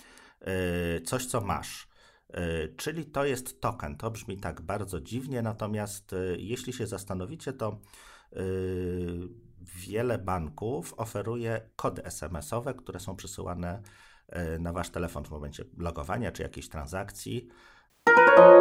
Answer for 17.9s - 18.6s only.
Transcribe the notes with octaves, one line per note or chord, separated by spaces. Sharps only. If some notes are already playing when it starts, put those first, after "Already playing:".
A#4
B4
C#5
F3 D#5